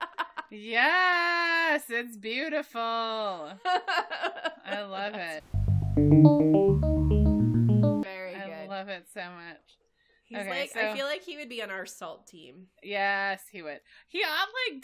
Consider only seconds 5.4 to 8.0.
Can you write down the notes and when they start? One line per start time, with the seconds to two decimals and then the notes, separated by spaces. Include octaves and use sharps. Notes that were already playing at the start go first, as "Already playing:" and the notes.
5.54 G1
5.68 G1
5.82 G1
5.97 D3
6.11 D#3
6.25 D4
6.40 D#3
6.54 G3
6.68 D2
6.83 D#4
6.97 D2
7.11 G#3
7.26 D#4
7.40 A#2
7.54 A#2
7.69 G#3
7.83 D4